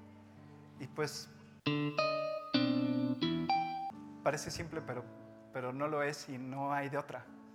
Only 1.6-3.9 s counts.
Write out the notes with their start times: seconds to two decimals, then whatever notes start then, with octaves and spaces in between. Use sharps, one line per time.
1.67 D3
1.99 D5 D#5
2.54 B2 C4 D4
3.23 E2 E4
3.50 G5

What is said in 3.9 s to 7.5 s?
parece simple, pero, pero no lo es y no hay de otra.